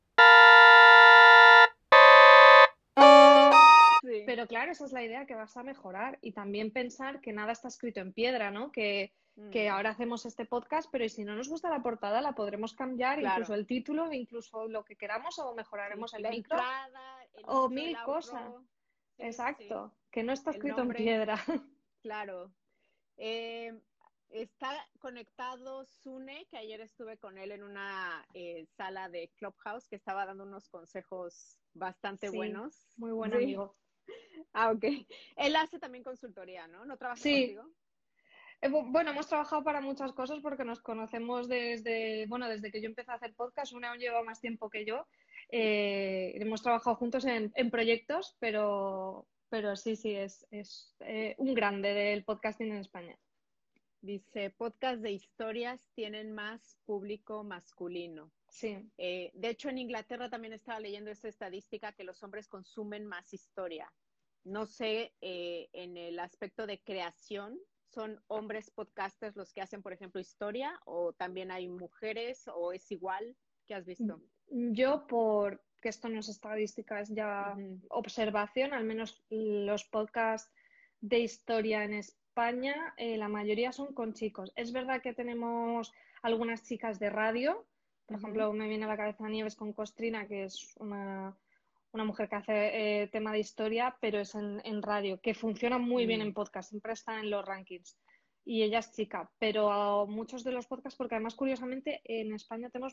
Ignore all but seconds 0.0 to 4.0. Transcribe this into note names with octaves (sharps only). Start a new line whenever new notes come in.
A#4 F5 A5 B5
C5 C#5 D#5 A5 B5
C#4 D5
A#5 D#6